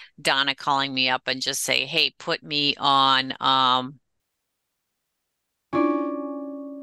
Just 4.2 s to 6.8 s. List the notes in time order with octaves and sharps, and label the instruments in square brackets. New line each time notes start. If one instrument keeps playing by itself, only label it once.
[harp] C#4 D5 [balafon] D4 E4 F4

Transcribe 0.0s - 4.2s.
Donna calling me up and just say, "Hey, put me on um,